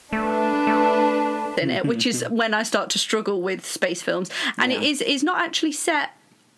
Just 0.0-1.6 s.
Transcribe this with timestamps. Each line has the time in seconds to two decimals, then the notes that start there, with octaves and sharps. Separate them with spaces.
0.13 A3 D4 B4
0.67 A3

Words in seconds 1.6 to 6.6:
in it, which is when I start to struggle with space films. And it Yeah. is is not actually set